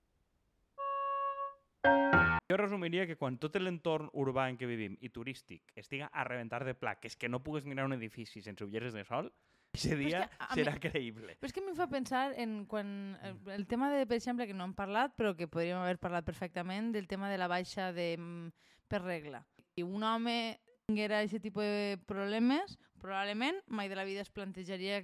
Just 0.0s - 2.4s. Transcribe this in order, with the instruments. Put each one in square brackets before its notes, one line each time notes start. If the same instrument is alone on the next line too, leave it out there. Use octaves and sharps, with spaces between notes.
[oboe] C#5
[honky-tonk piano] C#4 F5 G6 [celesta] C#5 A#5 [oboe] G5
[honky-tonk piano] E2 [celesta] F6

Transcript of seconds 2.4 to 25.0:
Jo resumiria que quan tot l'entorn urbà en què vivim i turístic estiga a rebentar de pla, que és que no pugues mirar un edifici sense ulleres de sol, aquest dia que serà mi- creïble. Però és que em fa pensar en quan... El, el tema de, per exemple, que no hem parlat, però que podríem haver parlat perfectament, del tema de la baixa de, mm, per regla. Si un home tinguera aquest tipus de problemes, probablement mai de la vida es plantejaria